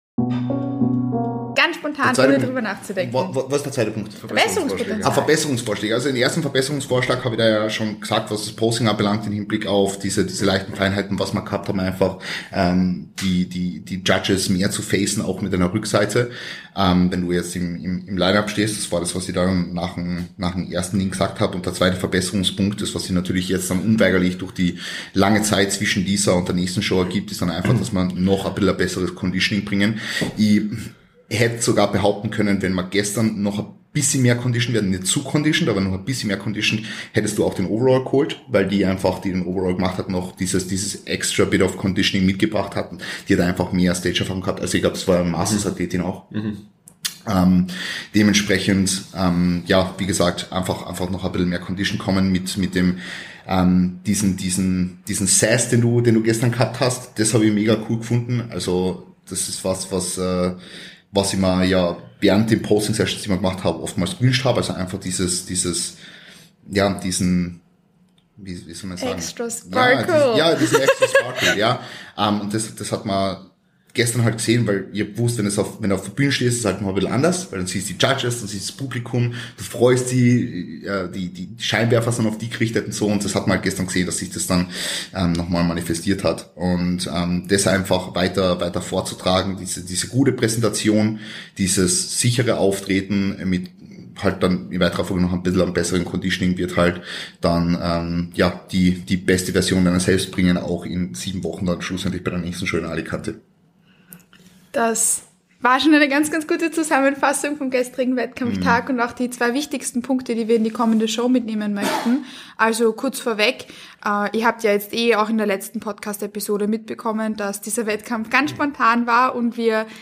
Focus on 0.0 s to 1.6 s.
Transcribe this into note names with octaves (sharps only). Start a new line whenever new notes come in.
B2
C#4
B2
A#3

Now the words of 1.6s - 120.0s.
Ganz spontan, ohne drüber nachzudenken. Was ist der zweite Punkt? Verbesserungspotenzial. Ah, Verbesserungsvorschläge. Also den ersten Verbesserungsvorschlag habe ich da ja schon gesagt, was das Posing anbelangt, im Hinblick auf diese, diese leichten Feinheiten, was wir gehabt haben, einfach ähm, die, die, die Judges mehr zu facen, auch mit einer Rückseite. Ähm, wenn du jetzt im, im, im Line-Up stehst, das war das, was ich dann nach dem, nach dem ersten Ding gesagt habe. Und der zweite Verbesserungspunkt, das, was sich natürlich jetzt dann unweigerlich durch die lange Zeit zwischen dieser und der nächsten Show ergibt, ist dann einfach, dass man noch ein bisschen ein besseres Conditioning bringen. Ich hätte sogar behaupten können, wenn wir gestern noch ein bisschen mehr Condition werden, nicht zu conditioned, aber noch ein bisschen mehr Condition, hättest du auch den Overall geholt, weil die einfach, die den Overall gemacht hat, noch dieses, dieses extra bit of Conditioning mitgebracht hatten. Die hat einfach mehr Stage-Erfahrung gehabt. Also ich glaube, das war eine Masters-Athletin auch. Mhm. Ähm, dementsprechend, ähm, ja, wie gesagt, einfach, einfach noch ein bisschen mehr Condition kommen mit, mit dem, ähm, diesen, diesen, diesen Sass, den du, den du gestern gehabt hast. Das habe ich mega cool gefunden. Also, das ist was, was, äh, was ich mir ja während den Posting-Sessions, die ich gemacht habe, oftmals gewünscht habe. Also einfach dieses, dieses, ja, diesen, wie, wie soll man sagen? Extra Sparkle. Ja, diesen, ja diesen extra Sparkle, ja. Um, und das, das hat man gestern halt gesehen, weil ihr wusst, wenn es auf, wenn du auf der Bühne stehst, ist es halt noch ein bisschen anders, weil dann siehst du die Judges, dann siehst du das Publikum, du freust die, äh, die, die Scheinwerfer sind auf die gerichtet und so und das hat man halt gestern gesehen, dass sich das dann ähm, nochmal manifestiert hat und ähm, das einfach weiter, weiter vorzutragen, diese, diese gute Präsentation, dieses sichere Auftreten mit halt dann in weiterer Folge noch ein bisschen am besseren Conditioning wird halt dann ähm, ja die die beste Version deiner selbst bringen, auch in sieben Wochen dann schlussendlich bei der nächsten schönen Alicante. Das war schon eine ganz, ganz gute Zusammenfassung vom gestrigen Wettkampftag mhm. und auch die zwei wichtigsten Punkte, die wir in die kommende Show mitnehmen möchten. Also kurz vorweg, äh, ihr habt ja jetzt eh auch in der letzten Podcast-Episode mitbekommen, dass dieser Wettkampf ganz spontan war und wir